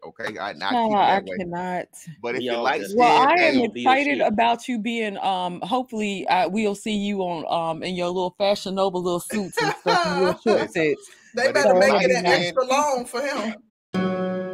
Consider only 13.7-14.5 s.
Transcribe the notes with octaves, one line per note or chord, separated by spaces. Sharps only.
F#3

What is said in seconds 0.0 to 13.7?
Okay. I, not no, I way. cannot. But if you like well, I am excited about you being um hopefully uh, we'll see you on um in your little fashion Nova little suits and stuff and your short sets. They but better make it an extra long for him.